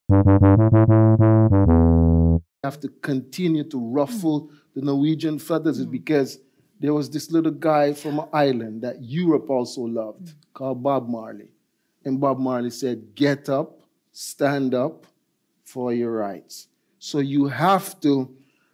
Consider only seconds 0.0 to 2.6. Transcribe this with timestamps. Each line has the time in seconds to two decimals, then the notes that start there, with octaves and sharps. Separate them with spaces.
0.09 G2
0.25 G2
0.41 G2
0.57 A2
0.72 A2
0.88 A2
1.19 A2
1.50 G2
1.66 E2